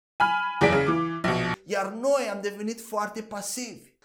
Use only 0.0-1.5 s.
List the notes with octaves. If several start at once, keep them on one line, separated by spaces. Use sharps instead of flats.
G#5 B5 F6
F#1 E2 G#4 D5 B6 D7
C#3
E3 D6
A#1 B2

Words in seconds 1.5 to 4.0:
iar noi am devenit foarte pasivi.